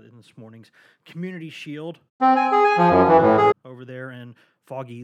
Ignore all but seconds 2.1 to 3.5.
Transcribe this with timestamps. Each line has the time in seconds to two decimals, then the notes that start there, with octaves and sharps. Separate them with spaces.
2.21 C4
2.36 G#5
2.52 G#4
2.64 G#5
2.78 F3
2.91 F#2
3.08 E3
3.22 A2
3.37 G#4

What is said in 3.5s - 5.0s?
over there in foggy